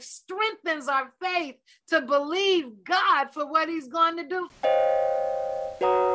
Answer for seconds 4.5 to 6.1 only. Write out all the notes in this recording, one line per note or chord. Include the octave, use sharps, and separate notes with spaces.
C5 C#5 D#5 F5 G5
F#4 B4 C#5 F#5 A#5 D#6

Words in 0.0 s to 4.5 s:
strengthens our faith to believe God for what He's going to do